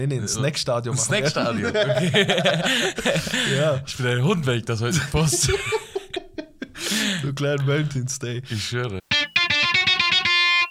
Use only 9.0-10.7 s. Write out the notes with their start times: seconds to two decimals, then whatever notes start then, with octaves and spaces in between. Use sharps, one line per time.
9.12 D4
9.37 F4
9.51 D4
9.63 F4
9.75 F#4
9.88 F#4
10.00 F4
10.13 F#4
10.26 F4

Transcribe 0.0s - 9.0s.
Nee, nee, ein Snackstadion Ein machen. Snackstadion, okay. Ja, Ich bin ein Hund, wenn ich das heute poste. so einen kleinen Valentine's Day. Ich schwöre.